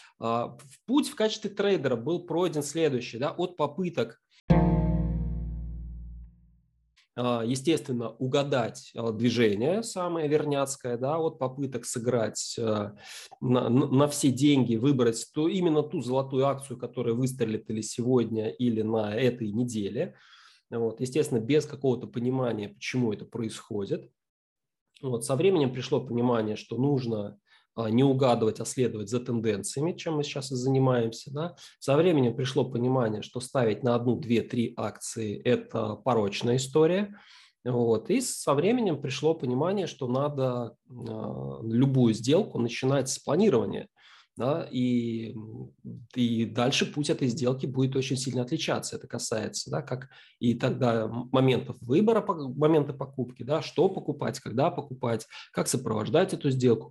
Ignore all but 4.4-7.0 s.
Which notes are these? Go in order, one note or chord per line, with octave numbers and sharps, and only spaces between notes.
A#1 D#3 F3